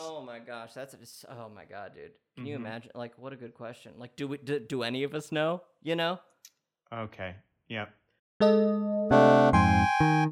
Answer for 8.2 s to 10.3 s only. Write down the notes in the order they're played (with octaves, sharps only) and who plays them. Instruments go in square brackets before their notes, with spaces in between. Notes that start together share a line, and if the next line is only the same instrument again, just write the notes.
[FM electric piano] G#3 A4 D#5
[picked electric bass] C3 [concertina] A3 D4 F#5
[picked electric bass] F2 G#2 [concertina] G5 G#5 [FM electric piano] C6
[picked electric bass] D#3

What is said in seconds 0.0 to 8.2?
Oh my gosh, that's just, oh my god, dude. Can you Mhm. imagine? Like, what a good question. Like, do we do, do any of us know? You know, Okay. Yeah.